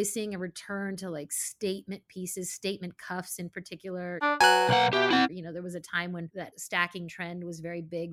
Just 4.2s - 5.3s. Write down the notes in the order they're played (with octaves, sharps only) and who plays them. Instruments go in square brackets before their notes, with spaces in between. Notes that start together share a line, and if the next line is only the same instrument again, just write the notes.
[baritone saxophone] D4 [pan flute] D5
[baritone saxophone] F#3 [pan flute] B4 [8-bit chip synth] G#5 F#6
[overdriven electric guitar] B1 F#5 [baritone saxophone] A#3
[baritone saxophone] B2 [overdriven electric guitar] G4 [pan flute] E5
[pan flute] C4 [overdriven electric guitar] E4 F#5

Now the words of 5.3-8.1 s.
You know, there was a time when that stacking trend was very big